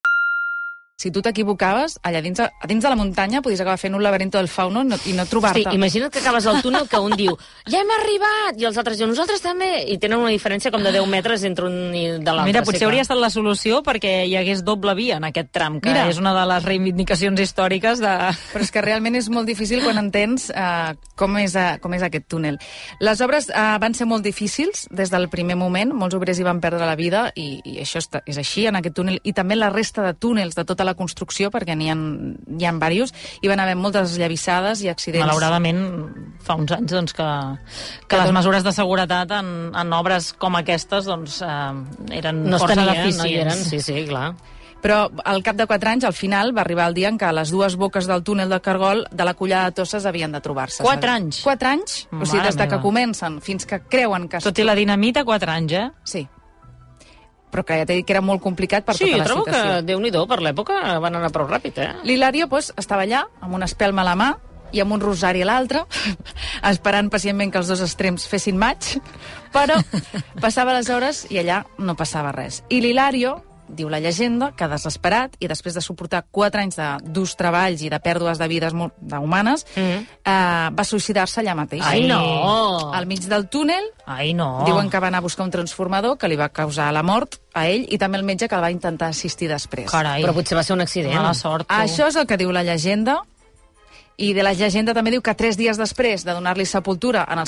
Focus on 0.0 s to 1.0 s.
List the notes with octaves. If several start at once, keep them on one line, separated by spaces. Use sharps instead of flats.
F6